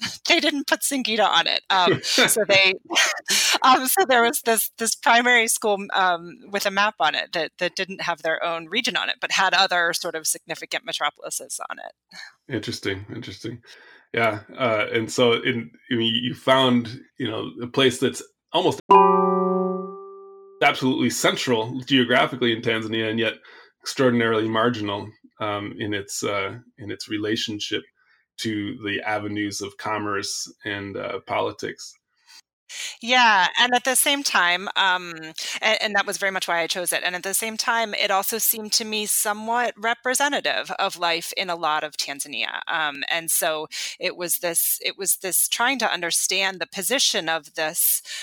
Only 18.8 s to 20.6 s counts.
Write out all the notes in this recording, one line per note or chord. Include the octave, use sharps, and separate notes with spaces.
F#3 G4 A5 B5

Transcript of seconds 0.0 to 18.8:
they didn't put Singida on it. Um, so they, um, so there was this this primary school um, with a map on it that that didn't have their own region on it, but had other sort of significant metropolises on it. Interesting, interesting. Yeah, uh, and so in, I mean, you found you know a place that's almost